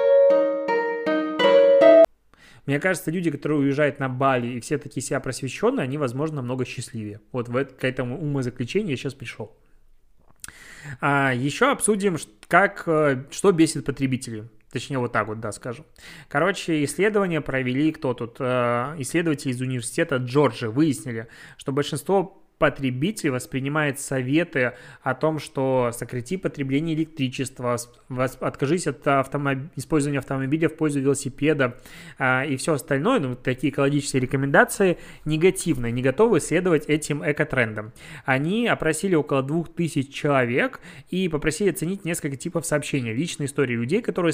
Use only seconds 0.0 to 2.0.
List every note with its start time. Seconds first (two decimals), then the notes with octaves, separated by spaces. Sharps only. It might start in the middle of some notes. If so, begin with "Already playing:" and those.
Already playing: A#4 C#5
0.30 D#4
0.68 A#4
1.06 D#4
1.39 B4
1.43 A#4 C#5
1.81 D#4 E5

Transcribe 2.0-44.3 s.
Мне кажется, люди, которые уезжают на Бали и все такие себя просвещенные, они, возможно, намного счастливее. Вот в это, к этому умозаключению я сейчас пришел. А, еще обсудим, как, э, что бесит потребителей. Точнее, вот так вот, да, скажу. Короче, исследования провели кто тут? Э, исследователи из университета Джорджи выяснили, что большинство потребитель воспринимает советы о том, что сократи потребление электричества, откажись от автомоб... использования автомобиля в пользу велосипеда а, и все остальное, ну, такие экологические рекомендации негативные, не готовы следовать этим экотрендам. Они опросили около 2000 человек и попросили оценить несколько типов сообщений, личные истории людей, которые